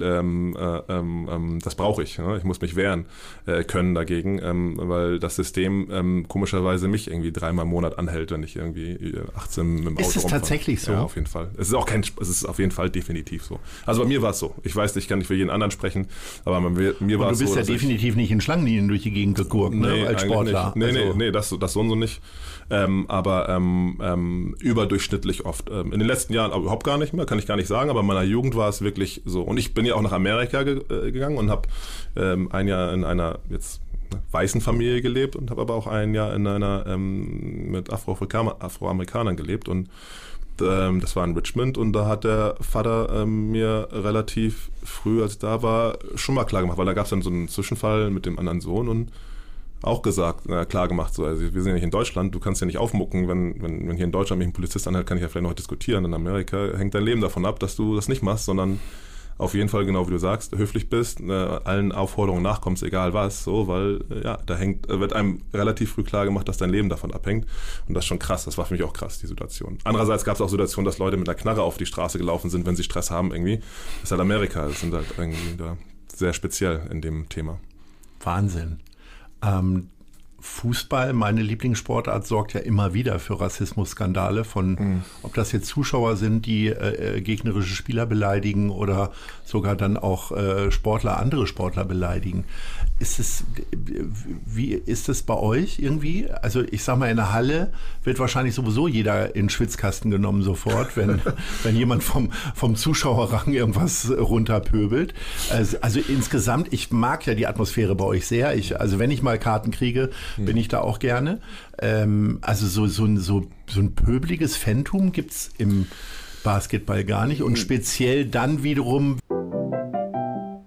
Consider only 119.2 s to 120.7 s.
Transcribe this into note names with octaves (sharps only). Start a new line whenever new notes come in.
F2 G4 B4
C3 E3 G3 B4 D5
B2 C5 E5
G3 D5 F5
B2 E5 G5
G3